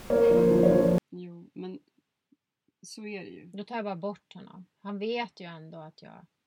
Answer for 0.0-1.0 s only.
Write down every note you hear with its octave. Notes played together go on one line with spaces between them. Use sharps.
A#3 C#5
F3
C5
F3
C#5
F3